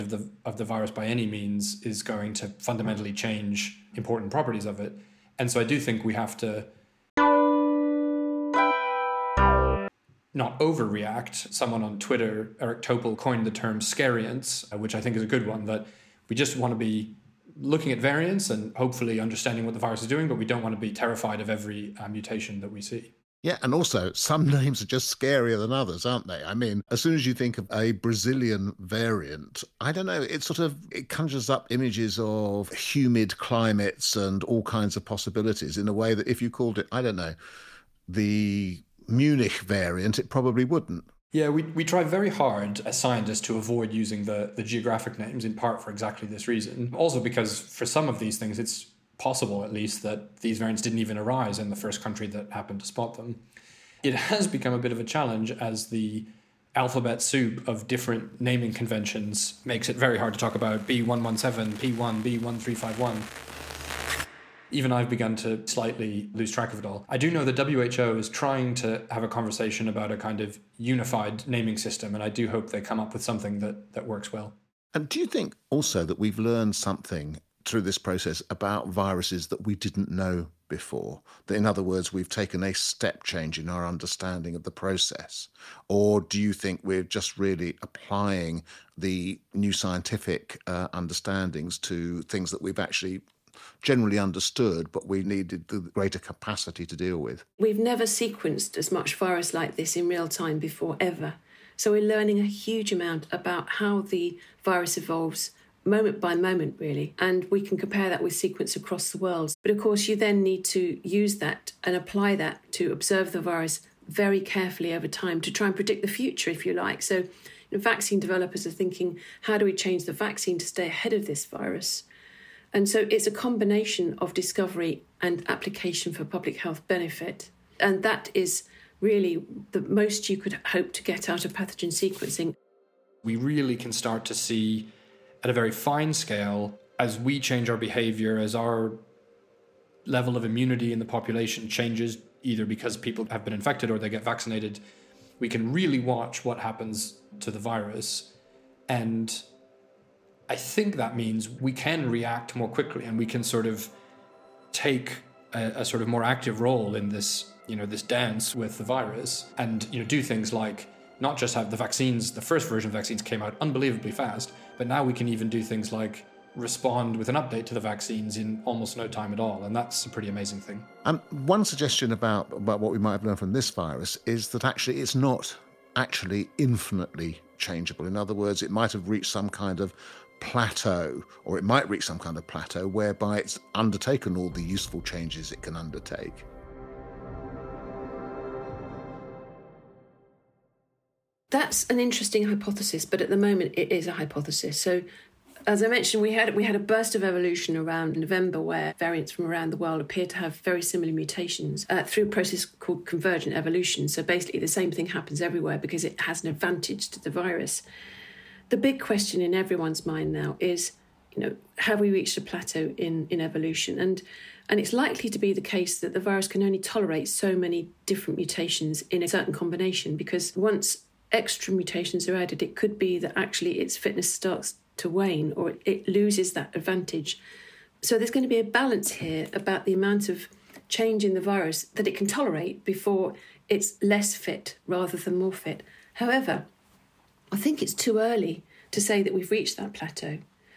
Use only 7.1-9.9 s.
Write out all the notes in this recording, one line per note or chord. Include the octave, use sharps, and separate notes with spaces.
D4 B4
B4 E5 G5
C2 G3